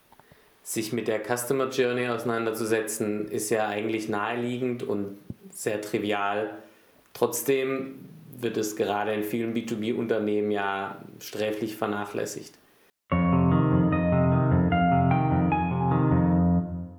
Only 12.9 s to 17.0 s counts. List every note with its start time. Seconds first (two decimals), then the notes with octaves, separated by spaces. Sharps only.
13.12 F2 C#5
13.33 C3
13.52 D#3
13.72 F2
13.92 F2 D#5
14.12 C3
14.32 D#3
14.51 F2
14.71 F2 F5
14.92 C3
15.11 D#3 G5
15.31 F2
15.52 F2 G#5
15.71 C3
15.91 D#3
16.11 F2